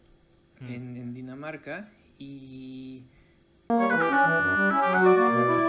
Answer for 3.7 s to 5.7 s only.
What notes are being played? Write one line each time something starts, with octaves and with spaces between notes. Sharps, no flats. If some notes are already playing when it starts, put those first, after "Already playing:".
Already playing: A#3
G3 C#5
E3 B4
G4
C#4 D4
E3
F#2
G3
C#4 E4
F#3 G4
F#5
F#4 D5
A#3 D5
B2
E4